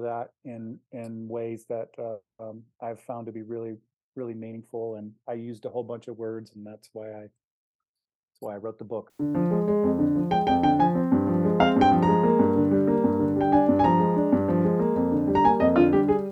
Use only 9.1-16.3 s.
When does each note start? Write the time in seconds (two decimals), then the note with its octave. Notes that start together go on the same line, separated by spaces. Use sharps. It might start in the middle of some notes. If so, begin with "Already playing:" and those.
9.19 D3
9.35 F3
9.51 G#3
9.67 G#3
9.83 F2
9.99 D3
10.16 F3
10.31 G#3 G5
10.47 F2 G5
10.63 D3 G5
10.79 F3 G#5
10.95 C4
11.12 G2
11.27 F3
11.44 G#3
11.60 C4 F5
11.76 G2
11.81 G5
11.92 F3
12.03 G#3 A#5
12.23 A#3
12.39 G2
12.56 D3
12.71 G3
12.87 A#3
13.04 G2
13.19 D3
13.36 G3 G5
13.52 D4 G#5
13.68 G2
13.79 G#5
13.84 F3 A#5
13.99 G#3
14.16 D4
14.32 G2
14.48 F3
14.64 G#3
14.79 A#3
14.96 F2
15.12 D3
15.28 G3
15.35 A#5
15.44 A#3 G#5
15.60 F2 D#5
15.76 D3 F4
15.93 G3 G4
16.08 G#4